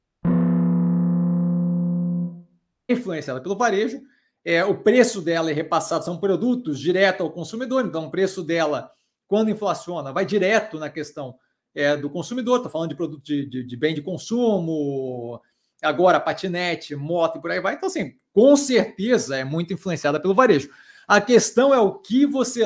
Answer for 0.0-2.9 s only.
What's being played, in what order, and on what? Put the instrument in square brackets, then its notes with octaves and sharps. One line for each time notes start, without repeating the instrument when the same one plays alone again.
[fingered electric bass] F3 B3